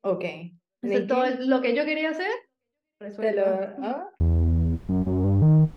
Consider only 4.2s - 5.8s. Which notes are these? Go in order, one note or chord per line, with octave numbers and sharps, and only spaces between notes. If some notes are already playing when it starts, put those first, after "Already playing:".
Already playing: E2
F#2
F#2
G2
D#3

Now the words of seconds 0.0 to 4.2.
Ok. Entonces, todo lo que yo quería hacer. ¿ah?